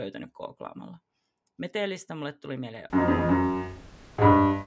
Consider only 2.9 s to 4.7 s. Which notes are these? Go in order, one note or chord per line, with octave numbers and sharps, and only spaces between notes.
F#2
F2
E2
F2
F#2
G#2
G2